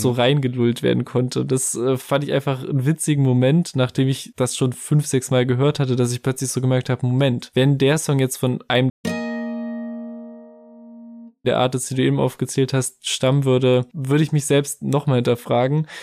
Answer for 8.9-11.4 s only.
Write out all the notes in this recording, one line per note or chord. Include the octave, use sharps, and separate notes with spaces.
A#3 D#5 G#5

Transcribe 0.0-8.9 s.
so reingelullt werden konnte. Das äh, fand ich einfach einen witzigen Moment, nachdem ich das schon fünf, sechs Mal gehört hatte, dass ich plötzlich so gemerkt habe, Moment, wenn der Song jetzt von einem